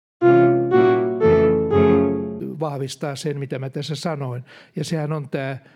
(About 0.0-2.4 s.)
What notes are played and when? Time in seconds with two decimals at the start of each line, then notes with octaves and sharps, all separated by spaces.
0.22 C3 E3 G#3 C#4 F4
0.72 A#2 G3 A#3 C#4 E4 F#4
1.21 F2 C#3 E3 A3 A4
1.71 F#2 C#3 F3 A3 C#4 G#4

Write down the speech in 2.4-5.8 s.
vahvistaa sen, mitä mä tässä sanoin. Ja sehän on tämä